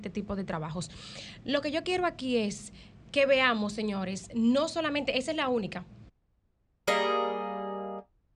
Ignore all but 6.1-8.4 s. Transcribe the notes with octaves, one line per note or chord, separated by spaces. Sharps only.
G3 A#3 G#4 D#5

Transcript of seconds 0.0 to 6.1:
este tipo de trabajos. Lo que yo quiero aquí es que veamos, señores, no solamente, esa es la única,